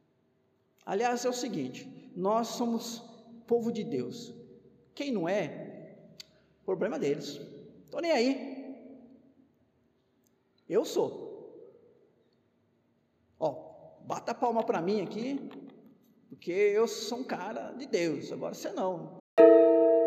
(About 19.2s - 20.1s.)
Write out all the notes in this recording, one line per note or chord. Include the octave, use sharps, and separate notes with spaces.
E4 A4 A#4 E5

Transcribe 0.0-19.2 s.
Aliás, é o seguinte: nós somos povo de Deus. Quem não é, problema deles. Estou nem aí. Eu sou. Ó, bata a palma para mim aqui, porque eu sou um cara de Deus, agora você não.